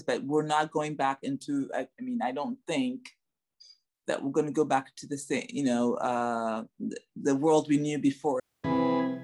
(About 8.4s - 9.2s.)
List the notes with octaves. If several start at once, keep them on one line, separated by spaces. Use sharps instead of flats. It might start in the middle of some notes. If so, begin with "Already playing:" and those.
C3 E3 F3 G3 C4 G#4 B4